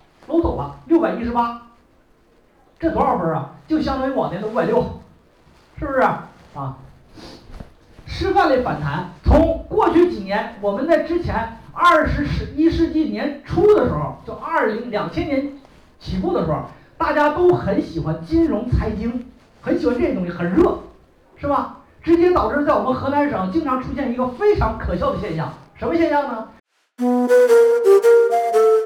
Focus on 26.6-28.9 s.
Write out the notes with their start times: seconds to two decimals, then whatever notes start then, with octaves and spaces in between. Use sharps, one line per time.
26.99 B3
27.29 B4
27.48 A#4
27.84 G4
28.03 A#4
28.31 F5
28.53 A4